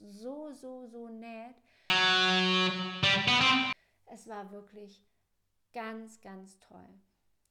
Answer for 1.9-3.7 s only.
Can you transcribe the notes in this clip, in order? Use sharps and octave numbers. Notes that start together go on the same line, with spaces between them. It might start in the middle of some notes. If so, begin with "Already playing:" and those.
Already playing: F#3
G3
B3
C4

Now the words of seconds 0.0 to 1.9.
so, so, so nett.